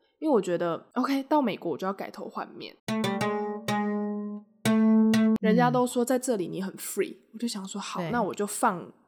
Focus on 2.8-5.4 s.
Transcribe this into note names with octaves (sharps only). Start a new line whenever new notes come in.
A3
G3
G#3
G#3
A3
A3